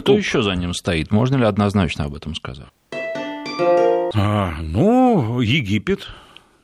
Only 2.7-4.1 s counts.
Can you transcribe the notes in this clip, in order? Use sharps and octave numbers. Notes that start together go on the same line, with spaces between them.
E5
D4
D6
F3
A#4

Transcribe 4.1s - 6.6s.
А, ну, Египет